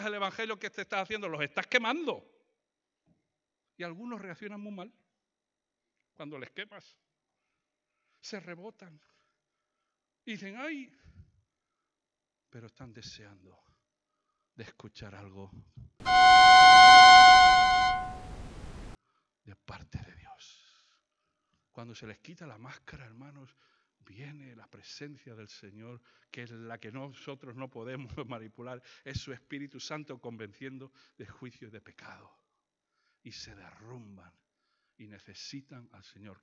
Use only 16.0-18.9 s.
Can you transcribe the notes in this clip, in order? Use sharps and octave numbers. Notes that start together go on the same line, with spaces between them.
F#5 C6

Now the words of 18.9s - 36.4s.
de parte de Dios. Cuando se les quita la máscara, hermanos, viene la presencia del Señor, que es la que nosotros no podemos manipular, es su Espíritu Santo convenciendo de juicio y de pecado. y se derrumban y necesitan al Señor.